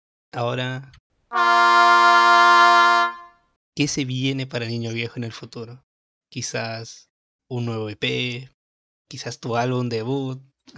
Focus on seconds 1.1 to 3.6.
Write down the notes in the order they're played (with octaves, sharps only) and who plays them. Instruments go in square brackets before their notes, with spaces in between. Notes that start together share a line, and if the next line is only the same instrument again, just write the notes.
[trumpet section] A#3 F4